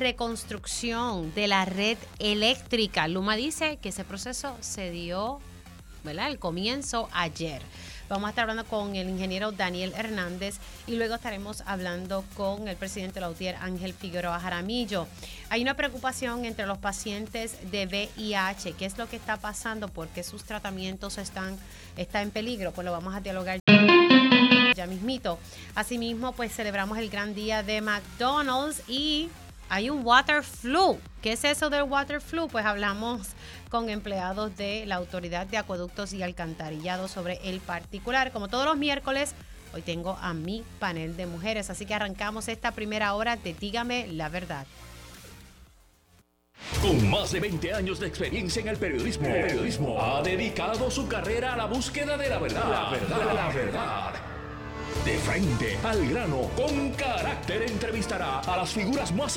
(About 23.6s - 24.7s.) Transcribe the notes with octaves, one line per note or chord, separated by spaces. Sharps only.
G#3
F4
C4
B3
B3